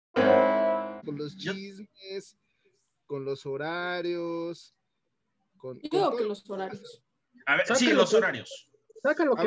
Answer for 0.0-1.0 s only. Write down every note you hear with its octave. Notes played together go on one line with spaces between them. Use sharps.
G#2 C4 E4 A#4 C5 C#5 F#5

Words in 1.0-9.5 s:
¿Con los chismes? ¿Con los horarios? Con, Yo digo que los horarios. A ver, sí, los horarios. Saca lo A que